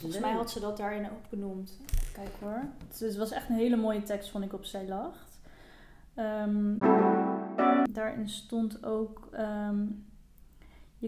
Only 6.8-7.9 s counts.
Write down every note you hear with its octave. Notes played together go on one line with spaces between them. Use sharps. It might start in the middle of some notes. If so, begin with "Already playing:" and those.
G3 A3 C4 E4 F#4 A4
F#4 G4
B3 C#4 F#4 D5 E5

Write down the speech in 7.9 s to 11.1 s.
daarin stond ook... ehm, je